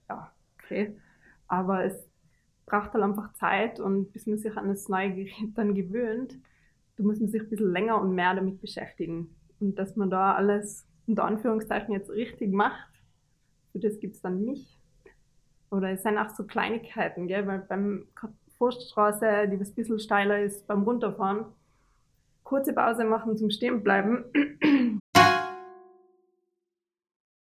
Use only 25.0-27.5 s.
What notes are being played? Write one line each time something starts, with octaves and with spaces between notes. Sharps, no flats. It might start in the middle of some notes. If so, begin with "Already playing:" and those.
F4 F#4 G#5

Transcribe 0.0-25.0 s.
Ja, okay. Aber es braucht halt einfach Zeit und bis man sich an das neue Gerät dann gewöhnt, da muss man sich ein bisschen länger und mehr damit beschäftigen. Und dass man da alles unter Anführungszeichen jetzt richtig macht, für das gibt's dann mich. Oder es sind auch so Kleinigkeiten, gell? weil beim Forststraße, die was ein bisschen steiler ist, beim Runterfahren, kurze Pause machen zum Stehenbleiben.